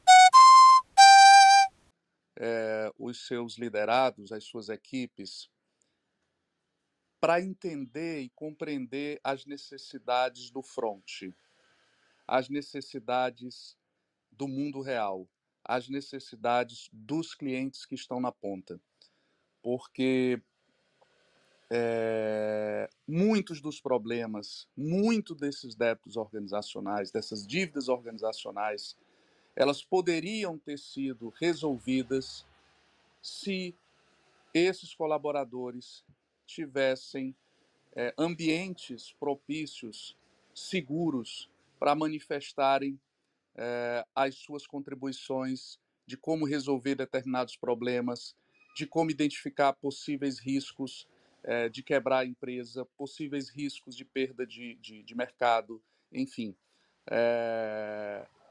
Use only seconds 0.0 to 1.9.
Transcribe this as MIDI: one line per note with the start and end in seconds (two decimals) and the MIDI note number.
0.07 0.27 78
0.33 0.77 84
0.98 1.63 79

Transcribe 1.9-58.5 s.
é, os seus liderados, as suas equipes, para entender e compreender as necessidades do front, as necessidades do mundo real, as necessidades dos clientes que estão na ponta. Porque é, muitos dos problemas, muito desses débitos organizacionais, dessas dívidas organizacionais, elas poderiam ter sido resolvidas se esses colaboradores tivessem é, ambientes propícios, seguros, para manifestarem é, as suas contribuições de como resolver determinados problemas, de como identificar possíveis riscos é, de quebrar a empresa, possíveis riscos de perda de, de, de mercado, enfim. É,